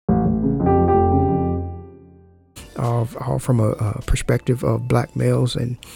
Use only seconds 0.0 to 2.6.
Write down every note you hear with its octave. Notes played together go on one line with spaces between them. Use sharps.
A1
A1
C#3
F2
G4
F3
G4
F1
C#3
F2